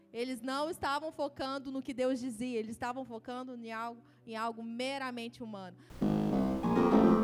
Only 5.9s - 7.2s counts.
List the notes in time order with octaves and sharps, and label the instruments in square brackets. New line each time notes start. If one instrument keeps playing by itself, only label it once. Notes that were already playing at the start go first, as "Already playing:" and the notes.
[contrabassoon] G#1
C2
[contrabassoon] A#1 [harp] G#5
[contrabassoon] F2 [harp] A#3 G4 A#4
[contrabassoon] A1 [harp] G#3 A3 C4
[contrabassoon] F2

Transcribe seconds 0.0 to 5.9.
Eles não estavam focando no que Deus dizia, eles estavam focando em algo, em algo meramente humano.